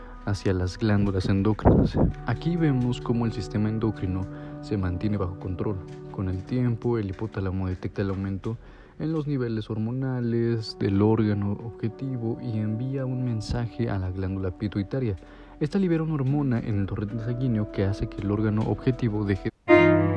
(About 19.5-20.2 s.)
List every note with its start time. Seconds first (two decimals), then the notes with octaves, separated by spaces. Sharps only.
19.68 G2 E3 D#4 F4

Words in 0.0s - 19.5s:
hacia las glándulas endocrinas. Aquí vemos cómo el sistema endocrino se mantiene bajo control. Con el tiempo, el hipotálamo detecta el aumento en los niveles hormonales del órgano objetivo y envía un mensaje a la glándula pituitaria. Esta libera una hormona en el torrente sanguíneo que hace que el órgano objetivo deje